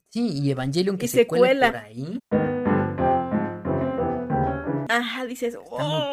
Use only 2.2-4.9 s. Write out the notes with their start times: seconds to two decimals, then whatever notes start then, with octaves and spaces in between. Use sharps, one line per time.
2.31 G#2 D#3 B3
2.65 G2 D3 F3
2.98 F2 C3 F3 C4
3.31 G#2 F3
3.65 F#2 C#3 E3 C4
3.81 C4
3.98 F2 C3 E3 B3
4.30 D#2 C#3 E3 C4
4.47 C#4
4.64 C#3 E3 D4